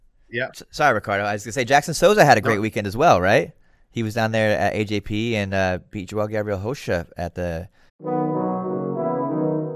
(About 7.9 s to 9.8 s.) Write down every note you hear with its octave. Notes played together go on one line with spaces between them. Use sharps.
D#3 F#3 B3
B2 F#3 B3 D#4
C#3 F#3 A#3 F#4
C#3 E3 B3 E4
D#3 F#3 B3 D#4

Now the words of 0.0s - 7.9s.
Yeah, sorry, Riccardo. I was gonna say Jackson Souza had a great No. weekend as well, right? He was down there at AJP and uh, beat Joao Gabriel Rocha at the